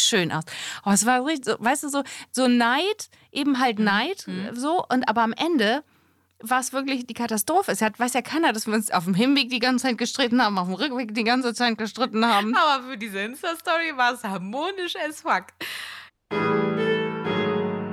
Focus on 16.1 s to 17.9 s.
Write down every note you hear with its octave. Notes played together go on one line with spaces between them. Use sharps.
A2 E3 G3 G#4
A4
G#2 D#3 F#3 A3 G#4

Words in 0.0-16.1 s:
schön aus. Oh, es war richtig, so, weißt du, so, so Neid, eben halt Neid, so, und aber am Ende war es wirklich die Katastrophe. Es hat, weiß ja keiner, dass wir uns auf dem Hinweg die ganze Zeit gestritten haben, auf dem Rückweg die ganze Zeit gestritten haben. Aber für diese Insta-Story war es harmonisch as fuck.